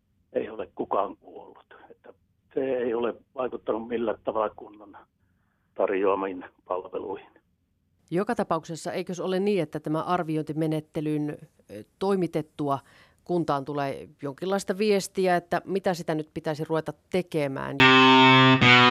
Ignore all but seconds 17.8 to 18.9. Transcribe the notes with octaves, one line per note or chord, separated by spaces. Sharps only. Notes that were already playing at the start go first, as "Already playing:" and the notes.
Already playing: C3
B2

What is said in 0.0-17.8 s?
ei ole kukaan kuollut. Että se ei ole vaikuttanut millään tavalla kunnan tarjoamiin palveluihin. Joka tapauksessa eikö ole niin, että tämä arviointimenettelyn toimitettua kuntaan tulee jonkinlaista viestiä, että mitä sitä nyt pitäisi ruveta tekemään?